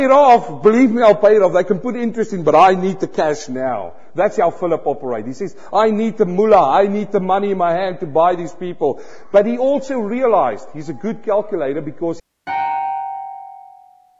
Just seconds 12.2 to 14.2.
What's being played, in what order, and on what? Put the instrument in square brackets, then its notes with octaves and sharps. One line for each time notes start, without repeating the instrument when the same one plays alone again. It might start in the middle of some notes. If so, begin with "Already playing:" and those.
[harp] F#5 G5 A#5